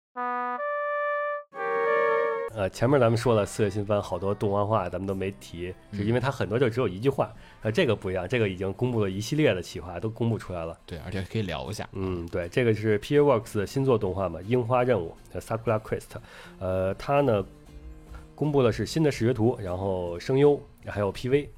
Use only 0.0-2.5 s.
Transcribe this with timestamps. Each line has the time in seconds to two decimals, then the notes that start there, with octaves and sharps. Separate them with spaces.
0.17 B3
0.58 D5
1.57 G4 A#4 C#5
1.86 D5